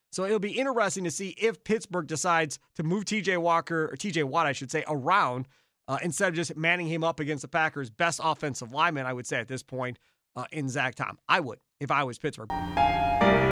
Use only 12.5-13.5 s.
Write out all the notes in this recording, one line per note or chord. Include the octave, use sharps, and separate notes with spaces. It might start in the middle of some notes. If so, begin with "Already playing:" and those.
Already playing: F2 D3 G5 A#5
F5 G#5
C2 C3 G3 A#4 D5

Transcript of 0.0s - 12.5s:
So it'll be interesting to see if Pittsburgh decides to move TJ Walker, or TJ Watt, I should say, around uh, instead of just manning him up against the Packers' best offensive lineman, I would say at this point, uh, in Zach Tom. I would if I was Pittsburgh.